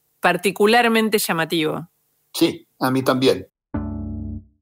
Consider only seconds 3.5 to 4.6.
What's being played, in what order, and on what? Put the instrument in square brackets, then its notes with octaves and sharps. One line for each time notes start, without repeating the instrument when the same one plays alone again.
[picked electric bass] C2 F#2 A3 D4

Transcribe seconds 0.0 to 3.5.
particularmente llamativo. Sí, a mí también.